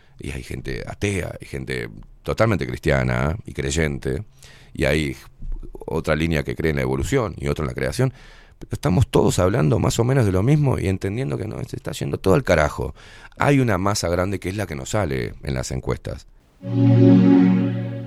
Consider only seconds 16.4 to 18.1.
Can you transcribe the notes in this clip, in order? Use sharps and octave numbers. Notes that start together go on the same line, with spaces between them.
A#2 F#3 C#4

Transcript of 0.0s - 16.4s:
y hay gente atea, hay gente totalmente cristiana y creyente, y hay otra línea que cree en la evolución y otra en la creación. Estamos todos hablando más o menos de lo mismo y entendiendo que no, se está yendo todo al carajo. Hay una masa grande que es la que nos sale en las encuestas.